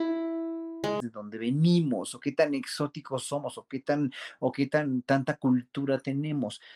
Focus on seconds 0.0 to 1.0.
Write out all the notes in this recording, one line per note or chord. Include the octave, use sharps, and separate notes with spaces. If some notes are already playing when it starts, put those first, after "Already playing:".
Already playing: E4
G#3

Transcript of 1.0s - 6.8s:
de donde venimos, o qué tan exóticos somos, o qué tan, o qué tan tanta cultura tenemos.